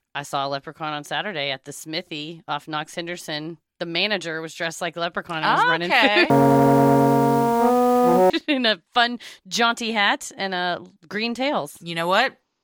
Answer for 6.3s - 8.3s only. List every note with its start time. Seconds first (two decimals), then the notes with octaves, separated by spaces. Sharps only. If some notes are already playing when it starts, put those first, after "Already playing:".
Already playing: C#3 A#3
7.59 B3
8.03 F3
8.13 F#3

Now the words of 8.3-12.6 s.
food in a fun, jaunty hat and uh, green tails. You know what?